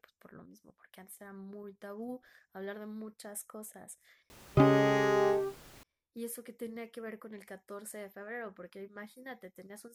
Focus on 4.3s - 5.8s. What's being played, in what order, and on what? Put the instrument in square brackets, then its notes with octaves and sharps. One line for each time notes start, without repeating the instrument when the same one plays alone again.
[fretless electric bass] C#3 C#4 [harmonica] G#3 [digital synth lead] G4 [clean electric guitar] A4 D#5